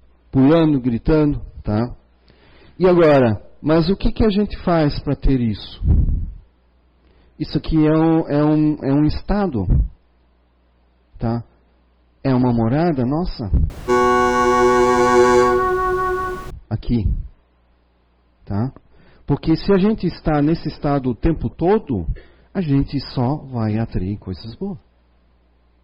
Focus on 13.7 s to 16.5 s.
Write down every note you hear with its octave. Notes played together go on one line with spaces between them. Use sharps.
B2 F#4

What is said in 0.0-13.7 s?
Pulando, gritando, tá? E agora, mas o que, que a gente faz para ter isso? Isso aqui é um, é um, é um estado, tá? É uma morada nossa